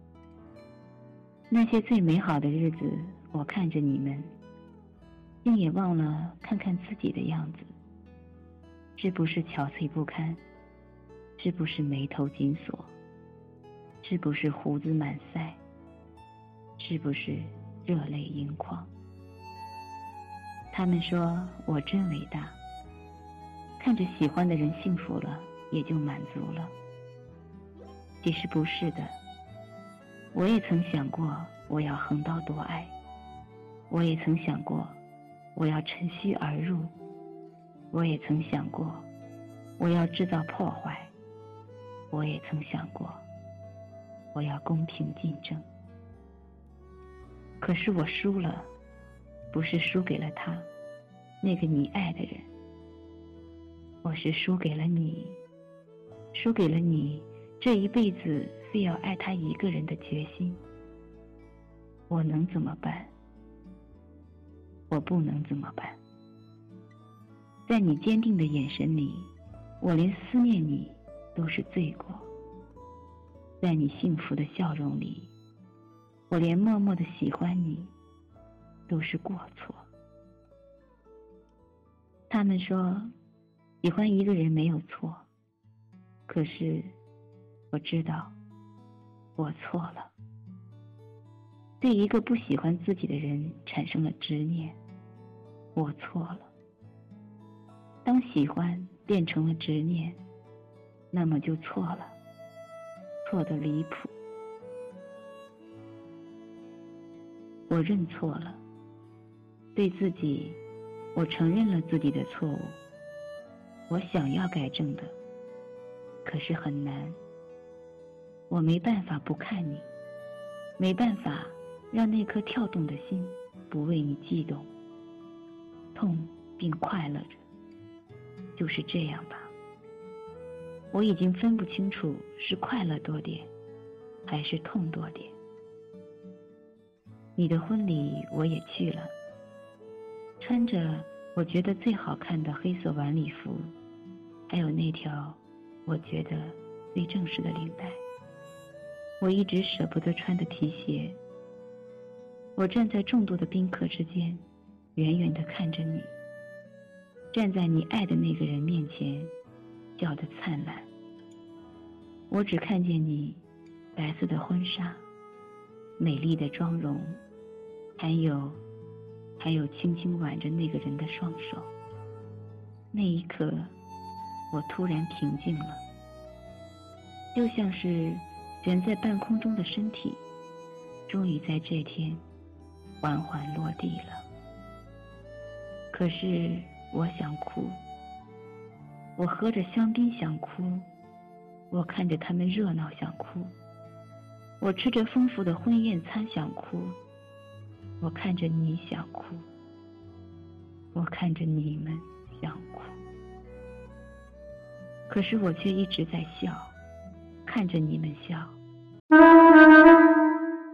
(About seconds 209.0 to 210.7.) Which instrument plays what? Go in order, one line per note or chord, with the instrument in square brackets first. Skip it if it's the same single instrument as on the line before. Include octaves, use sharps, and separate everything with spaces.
[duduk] D#4
E4
E4
D#4
D#4
E4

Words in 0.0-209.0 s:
那些最美好的日子，我看着你们。竟也忘了看看自己的样子，是不是憔悴不堪？是不是眉头紧锁？是不是胡子满腮？是不是热泪盈眶？他们说我真伟大，看着喜欢的人幸福了，也就满足了。其实不是的，我也曾想过我要横刀夺爱，我也曾想过。我要趁虚而入，我也曾想过，我要制造破坏，我也曾想过，我要公平竞争。可是我输了，不是输给了他，那个你爱的人，我是输给了你，输给了你这一辈子非要爱他一个人的决心。我能怎么办？我不能怎么办？在你坚定的眼神里，我连思念你都是罪过；在你幸福的笑容里，我连默默的喜欢你都是过错。他们说，喜欢一个人没有错，可是我知道，我错了。对一个不喜欢自己的人产生了执念。我错了。当喜欢变成了执念，那么就错了，错的离谱。我认错了，对自己，我承认了自己的错误。我想要改正的，可是很难。我没办法不看你，没办法让那颗跳动的心不为你悸动。并快乐着，就是这样吧。我已经分不清楚是快乐多点，还是痛多点。你的婚礼我也去了，穿着我觉得最好看的黑色晚礼服，还有那条我觉得最正式的领带。我一直舍不得穿的皮鞋。我站在众多的宾客之间。远远的看着你，站在你爱的那个人面前，笑得灿烂。我只看见你白色的婚纱，美丽的妆容，还有，还有轻轻挽着那个人的双手。那一刻，我突然平静了，就像是悬在半空中的身体，终于在这天缓缓落地了。可是我想哭，我喝着香槟想哭，我看着他们热闹想哭，我吃着丰富的婚宴餐想哭，我看着你想哭，我看着你们想哭，可是我却一直在笑，看着你们笑，